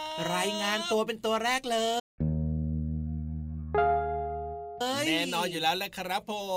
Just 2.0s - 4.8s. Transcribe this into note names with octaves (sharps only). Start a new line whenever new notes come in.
D#2
G#4 F5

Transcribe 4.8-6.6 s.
ย แน่นอนอยู่แล้วแหละครับผ